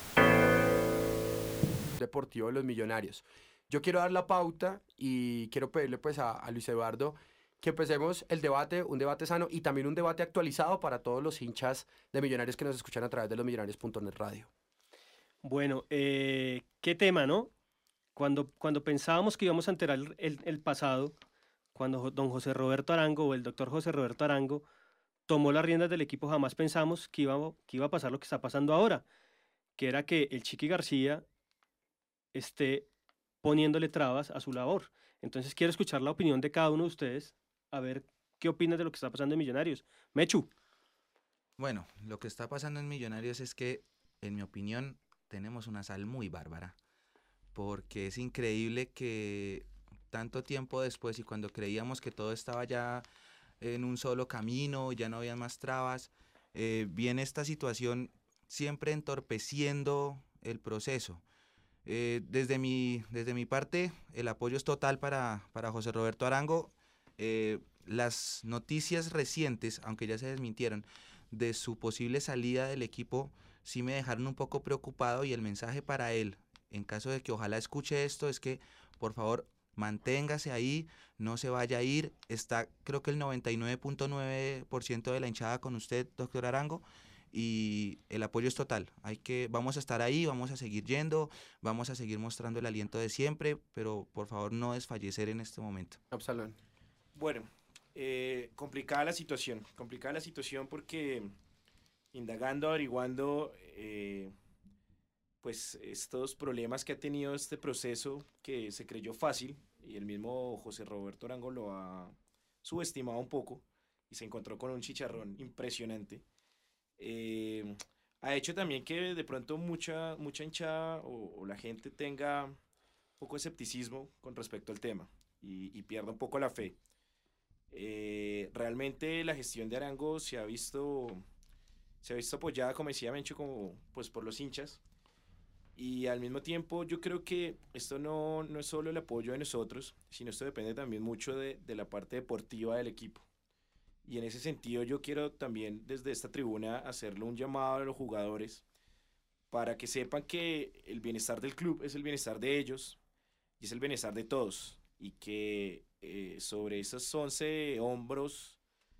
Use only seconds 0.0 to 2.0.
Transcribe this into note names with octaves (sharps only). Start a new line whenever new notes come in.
A1 B3 C#4 C5 G5